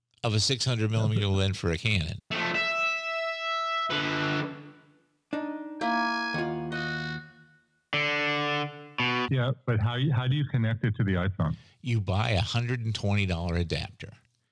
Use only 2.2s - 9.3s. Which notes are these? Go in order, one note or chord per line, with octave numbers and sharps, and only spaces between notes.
F3 A3
E5
D3 B4
D4 D#4
A#3 E4 G#5
D#2 F4 F#5
F#4 D#5
D3
B2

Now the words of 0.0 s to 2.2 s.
of a 600 millimeter lens for a Canon.